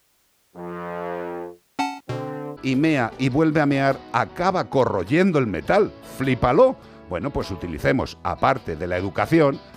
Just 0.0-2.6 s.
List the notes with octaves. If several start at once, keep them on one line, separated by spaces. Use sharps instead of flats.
F2
C#4 F#5 A5
B2 D3 C4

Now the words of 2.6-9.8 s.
y mea y vuelve a mear, acaba corroyendo el metal. Flípalo. Bueno, pues utilicemos, aparte de la educación,